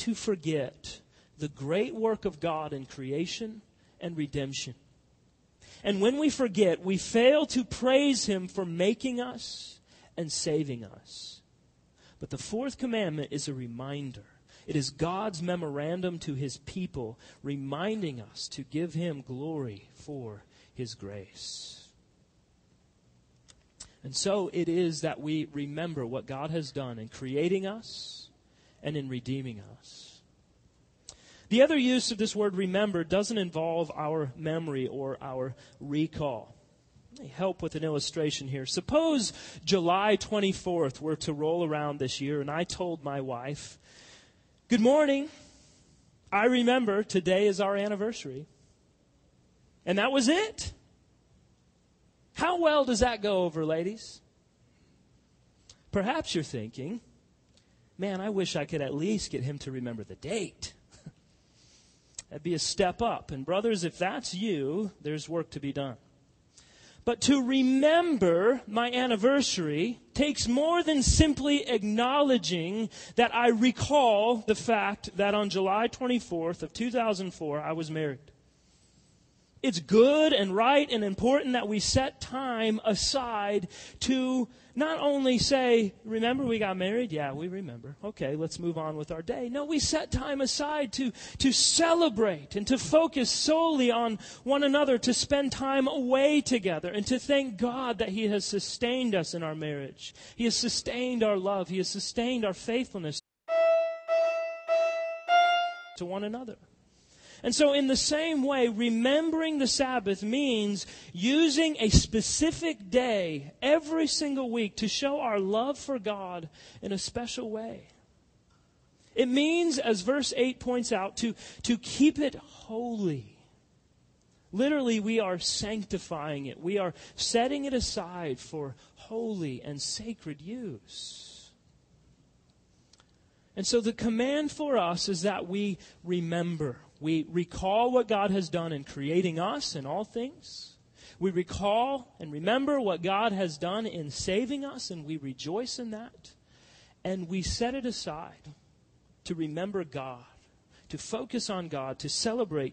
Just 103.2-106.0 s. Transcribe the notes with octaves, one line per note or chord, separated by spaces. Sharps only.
E5
E5
E5
F5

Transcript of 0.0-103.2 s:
to forget the great work of God in creation and redemption. And when we forget, we fail to praise Him for making us and saving us. But the fourth commandment is a reminder it is God's memorandum to his people, reminding us to give him glory for his grace. And so it is that we remember what God has done in creating us and in redeeming us. The other use of this word remember doesn't involve our memory or our recall. Let me help with an illustration here. Suppose July 24th were to roll around this year and I told my wife Good morning. I remember today is our anniversary. And that was it. How well does that go over, ladies? Perhaps you're thinking, man, I wish I could at least get him to remember the date. That'd be a step up. And brothers, if that's you, there's work to be done. But to remember my anniversary takes more than simply acknowledging that I recall the fact that on July 24th of 2004 I was married. It's good and right and important that we set time aside to not only say, remember we got married? Yeah, we remember. Okay, let's move on with our day. No, we set time aside to, to celebrate and to focus solely on one another, to spend time away together and to thank God that He has sustained us in our marriage. He has sustained our love. He has sustained our faithfulness